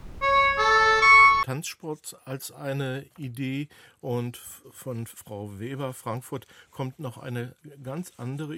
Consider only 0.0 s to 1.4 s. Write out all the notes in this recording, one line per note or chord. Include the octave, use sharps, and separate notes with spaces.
C#5
A4
C#6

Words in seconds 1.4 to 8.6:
Tanzsport als eine Idee und von Frau Weber Frankfurt kommt noch eine ganz andere